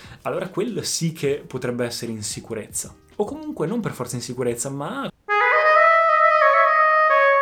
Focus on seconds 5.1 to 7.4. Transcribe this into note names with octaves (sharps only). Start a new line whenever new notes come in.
G#4
B4
D#5
D#5
E5
D#5
E5
D#5
C#5
E5
D#5
C#5